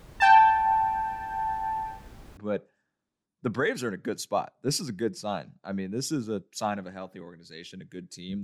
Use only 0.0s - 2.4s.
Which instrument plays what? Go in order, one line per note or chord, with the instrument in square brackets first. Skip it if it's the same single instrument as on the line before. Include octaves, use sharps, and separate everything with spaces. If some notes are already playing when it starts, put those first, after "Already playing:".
[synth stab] G5 A5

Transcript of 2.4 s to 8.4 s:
But the Braves are in a good spot. This is a good sign. I mean, this is a sign of a healthy organization, a good team.